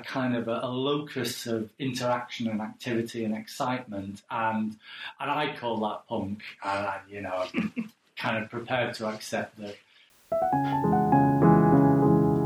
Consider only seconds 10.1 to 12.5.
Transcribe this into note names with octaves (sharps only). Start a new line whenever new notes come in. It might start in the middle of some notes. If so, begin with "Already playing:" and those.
E5
F#5
C#3 G#5
A5
E3 G#3
F#5
C#3 G#5
E3 G#3
C#3
E3 G#3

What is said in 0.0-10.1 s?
kind of a, a, locus of interaction and activity and excitement, and and I call that punk. And you know, I'm kind of prepared to accept that.